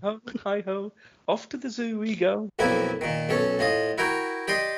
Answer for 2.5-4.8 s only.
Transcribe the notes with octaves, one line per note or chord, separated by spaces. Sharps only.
B1 F2 A#3 E4 E5
A#2 D#3
B1 C#4 A4
A2 F4 D#5
E4 F#4 A#4 G5 A#5
G4 D5 D#5 C6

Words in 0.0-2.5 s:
Hi ho, hi ho. Off to the zoo we go.